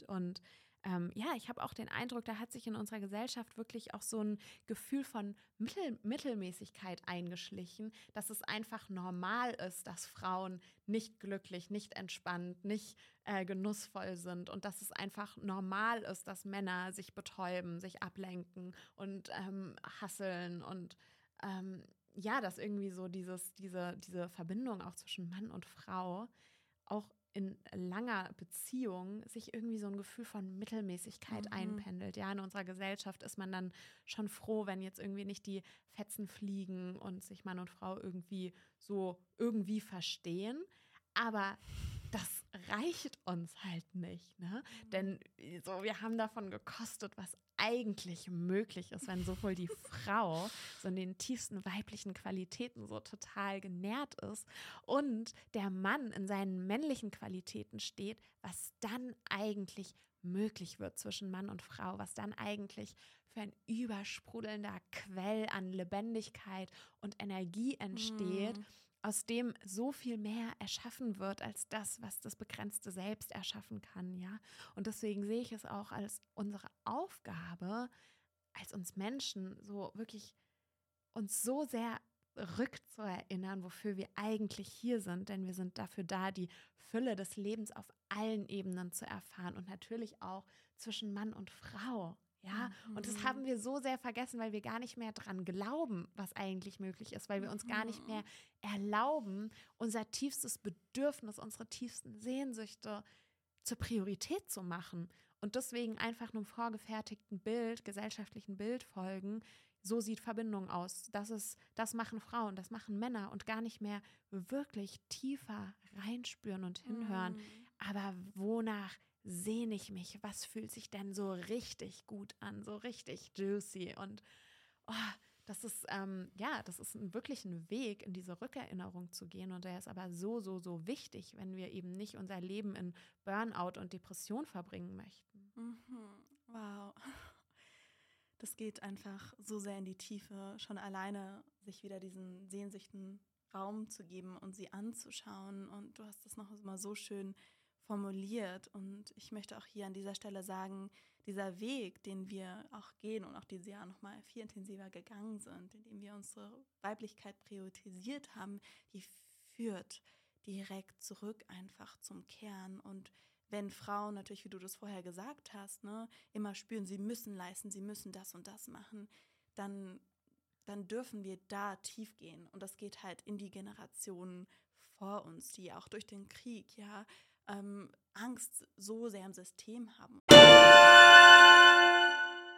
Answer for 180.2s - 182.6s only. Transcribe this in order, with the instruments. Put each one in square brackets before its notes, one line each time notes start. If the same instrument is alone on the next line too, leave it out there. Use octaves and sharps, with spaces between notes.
[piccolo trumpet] F4 [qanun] D5 [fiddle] A5 [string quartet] F#6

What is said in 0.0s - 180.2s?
Und ähm, ja, ich habe auch den Eindruck, da hat sich in unserer Gesellschaft wirklich auch so ein Gefühl von Mittel Mittelmäßigkeit eingeschlichen, dass es einfach normal ist, dass Frauen nicht glücklich, nicht entspannt, nicht äh, genussvoll sind und dass es einfach normal ist, dass Männer sich betäuben, sich ablenken und ähm, hasseln und ähm, ja, dass irgendwie so dieses, diese, diese Verbindung auch zwischen Mann und Frau auch in langer Beziehung sich irgendwie so ein Gefühl von Mittelmäßigkeit mhm. einpendelt. Ja, in unserer Gesellschaft ist man dann schon froh, wenn jetzt irgendwie nicht die Fetzen fliegen und sich Mann und Frau irgendwie so irgendwie verstehen. Aber das reicht uns halt nicht, ne? Mhm. Denn so, wir haben davon gekostet, was eigentlich möglich ist, wenn sowohl die Frau so in den tiefsten weiblichen Qualitäten so total genährt ist und der Mann in seinen männlichen Qualitäten steht, was dann eigentlich möglich wird zwischen Mann und Frau, was dann eigentlich für ein übersprudelnder Quell an Lebendigkeit und Energie entsteht. Mm aus dem so viel mehr erschaffen wird als das, was das begrenzte Selbst erschaffen kann, ja. Und deswegen sehe ich es auch als unsere Aufgabe, als uns Menschen so wirklich uns so sehr rückzuerinnern, wofür wir eigentlich hier sind, denn wir sind dafür da, die Fülle des Lebens auf allen Ebenen zu erfahren und natürlich auch zwischen Mann und Frau. Und das mhm. haben wir so sehr vergessen, weil wir gar nicht mehr dran glauben, was eigentlich möglich ist, weil wir uns gar nicht mehr mhm. erlauben, unser tiefstes Bedürfnis, unsere tiefsten Sehnsüchte zur Priorität zu machen und deswegen einfach einem vorgefertigten Bild, gesellschaftlichen Bild folgen. So sieht Verbindung aus. Das ist, das machen Frauen, das machen Männer und gar nicht mehr wirklich tiefer reinspüren und hinhören. Mhm. Aber wonach sehne ich mich, was fühlt sich denn so richtig gut an, so richtig juicy und oh, das ist, ähm, ja, das ist ein, wirklich ein Weg, in diese Rückerinnerung zu gehen. Und der ist aber so, so, so wichtig, wenn wir eben nicht unser Leben in Burnout und Depression verbringen möchten. Mhm. Wow. Das geht einfach so sehr in die Tiefe, schon alleine sich wieder diesen Sehnsüchten Raum zu geben und sie anzuschauen. Und du hast das noch mal so schön formuliert. Und ich möchte auch hier an dieser Stelle sagen, dieser Weg, den wir auch gehen und auch dieses Jahr nochmal viel intensiver gegangen sind, indem wir unsere Weiblichkeit priorisiert haben, die führt direkt zurück einfach zum Kern. Und wenn Frauen natürlich, wie du das vorher gesagt hast, ne, immer spüren, sie müssen leisten, sie müssen das und das machen, dann, dann dürfen wir da tief gehen. Und das geht halt in die Generationen vor uns, die auch durch den Krieg, ja, ähm, Angst so sehr im System haben.